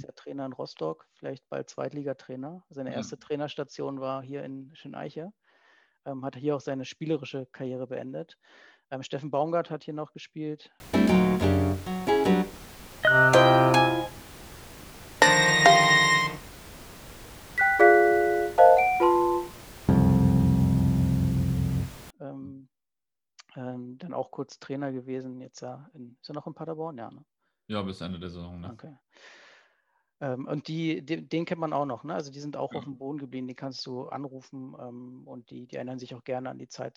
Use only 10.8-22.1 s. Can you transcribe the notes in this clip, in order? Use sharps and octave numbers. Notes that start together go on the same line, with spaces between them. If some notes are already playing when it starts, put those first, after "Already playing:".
G3 A3 C4 D4 E4
D2 A#2 F#3 D#4 G5
F#2 C#3 D4 G4
F#3
C#4 E4 G#4
F#3 G3 D4 G4 B4
C3 D#5 F#6
E4 F4 C5 D#5 G5
G#5
D3 D#3 F3 D4 C5 A#6
G4 F5 C6
G5 F#6 B6
F4 G#4 D5 F5 F#6 B6
A#4 C5 D#5 F5 A5
F#5 D7
F4 B4 A5 C6
F#1 C2 F2